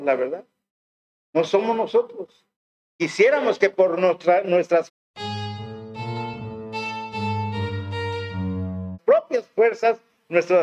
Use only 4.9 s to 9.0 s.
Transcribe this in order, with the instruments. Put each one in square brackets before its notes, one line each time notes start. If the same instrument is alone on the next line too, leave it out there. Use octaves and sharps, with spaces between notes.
[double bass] G#2 [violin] G#4
[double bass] A2
[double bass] A#2 [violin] A4
[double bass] A2
[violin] A4
[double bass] G#2 [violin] A4
[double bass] G2 [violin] A#4
[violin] A#4
[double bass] F#2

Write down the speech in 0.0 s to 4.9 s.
la verdad. No somos nosotros. Quisiéramos que por nuestras